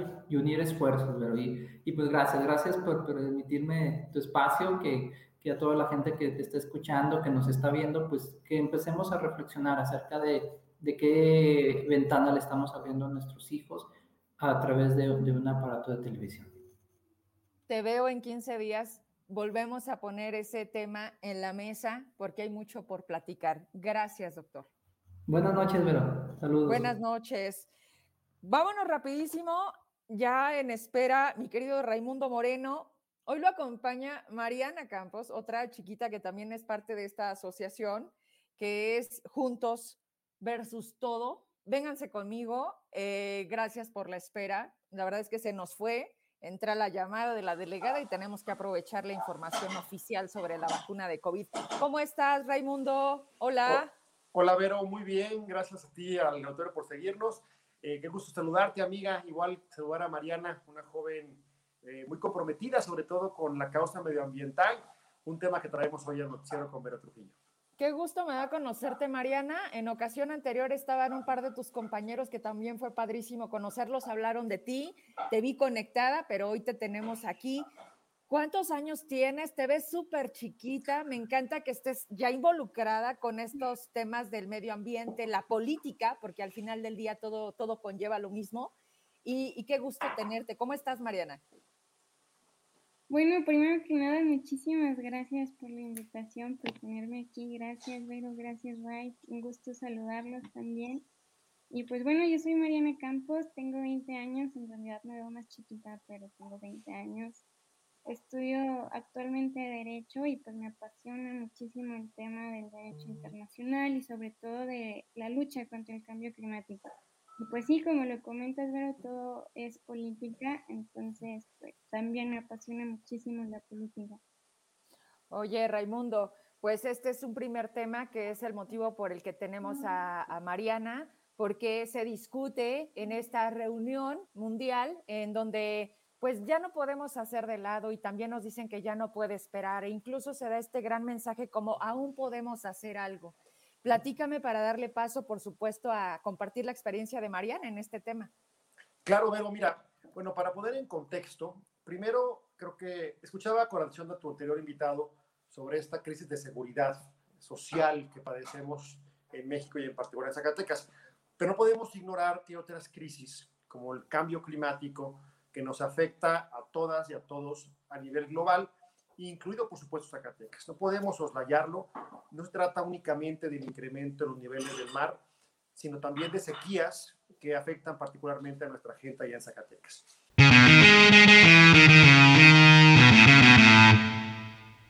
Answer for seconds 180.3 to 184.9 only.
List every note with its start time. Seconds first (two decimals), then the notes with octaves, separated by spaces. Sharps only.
180.39 C#3
180.51 B2
180.66 D#3
180.81 G#3
181.12 G#3
181.27 G#3
181.43 E3
181.74 D#3
181.89 D#3
182.04 C#3
182.35 D#3
182.96 B2
183.11 A2
183.27 C#3
183.42 B2
183.57 A2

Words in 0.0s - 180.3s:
y, unir esfuerzos, pero y, y, pues gracias, gracias por, permitirme tu espacio, que, que, a toda la gente que te está escuchando, que nos está viendo, pues que empecemos a reflexionar acerca de, de qué ventana le estamos abriendo a nuestros hijos a través de, de un aparato de televisión. Te veo en 15 días. Volvemos a poner ese tema en la mesa porque hay mucho por platicar. Gracias, doctor. Buenas noches, Vero. Saludos. Buenas noches. Vámonos rapidísimo. Ya en espera, mi querido Raimundo Moreno. Hoy lo acompaña Mariana Campos, otra chiquita que también es parte de esta asociación, que es Juntos versus todo. Vénganse conmigo. Eh, gracias por la espera. La verdad es que se nos fue. Entra la llamada de la delegada y tenemos que aprovechar la información oficial sobre la vacuna de COVID. ¿Cómo estás, Raimundo? Hola. Hola, Vero. Muy bien. Gracias a ti, al autor, por seguirnos. Eh, qué gusto saludarte, amiga. Igual saludar a Mariana, una joven eh, muy comprometida, sobre todo con la causa medioambiental, un tema que traemos hoy al noticiero con Vero Trujillo. Qué gusto me da conocerte, Mariana. En ocasión anterior estaban un par de tus compañeros que también fue padrísimo conocerlos, hablaron de ti, te vi conectada, pero hoy te tenemos aquí. ¿Cuántos años tienes? Te ves súper chiquita. Me encanta que estés ya involucrada con estos temas del medio ambiente, la política, porque al final del día todo, todo conlleva lo mismo. Y, y qué gusto tenerte. ¿Cómo estás, Mariana? Bueno, primero que nada, muchísimas gracias por la invitación, por tenerme aquí. Gracias, Vero, gracias, Ray. Un gusto saludarlos también. Y pues bueno, yo soy Mariana Campos, tengo 20 años, en realidad me veo más chiquita, pero tengo 20 años. Estudio actualmente Derecho y pues me apasiona muchísimo el tema del derecho internacional y sobre todo de la lucha contra el cambio climático. Y pues sí, como lo comentas, Vero, todo es política, entonces pues, también me apasiona muchísimo la política. Oye, Raimundo, pues este es un primer tema que es el motivo por el que tenemos a, a Mariana, porque se discute en esta reunión mundial en donde pues ya no podemos hacer de lado y también nos dicen que ya no puede esperar e incluso se da este gran mensaje como aún podemos hacer algo. Platícame para darle paso, por supuesto, a compartir la experiencia de Mariana en este tema. Claro, Vero, mira, bueno, para poner en contexto, primero creo que escuchaba con atención de tu anterior invitado sobre esta crisis de seguridad social que padecemos en México y en particular en Zacatecas, pero no podemos ignorar que hay otras crisis, como el cambio climático, que nos afecta a todas y a todos a nivel global incluido por supuesto Zacatecas. No podemos soslayarlo, no se trata únicamente del incremento de los niveles del mar, sino también de sequías que afectan particularmente a nuestra gente allá en Zacatecas.